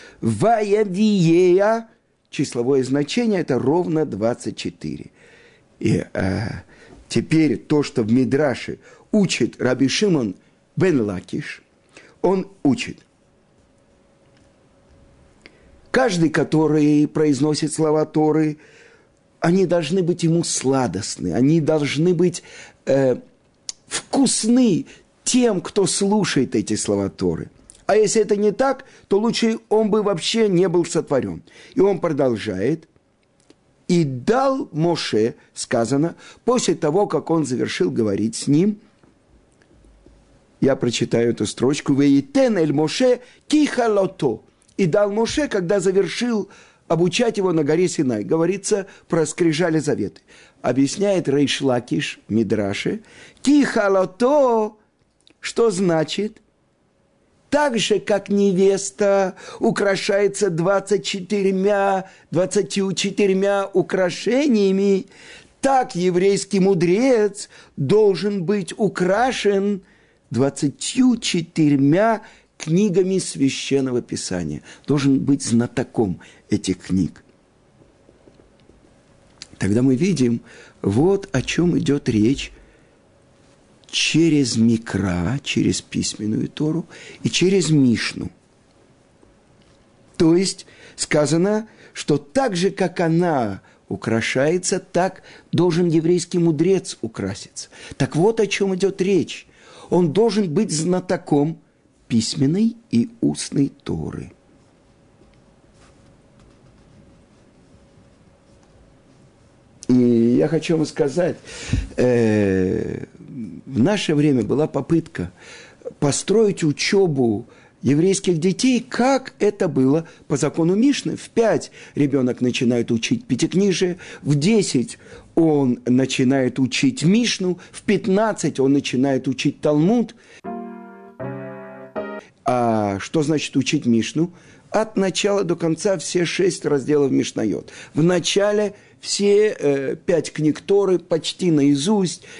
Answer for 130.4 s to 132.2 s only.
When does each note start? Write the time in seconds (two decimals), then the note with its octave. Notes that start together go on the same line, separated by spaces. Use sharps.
130.44 G3 A#3 F4
131.20 C3 G3 C#4
131.95 G#3 C#4 G4 A#4 D#5